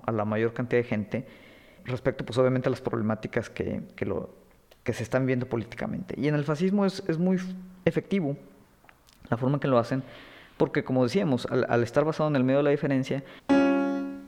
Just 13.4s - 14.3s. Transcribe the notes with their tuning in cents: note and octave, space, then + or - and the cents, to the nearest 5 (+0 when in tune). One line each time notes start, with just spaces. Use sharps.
G3 -5 C#4 +0 F4 +0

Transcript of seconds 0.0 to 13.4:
a la mayor cantidad de gente respecto, pues obviamente, a las problemáticas que, que, lo, que se están viendo políticamente. Y en el fascismo es, es muy efectivo la forma en que lo hacen, porque como decíamos, al, al estar basado en el medio de la diferencia,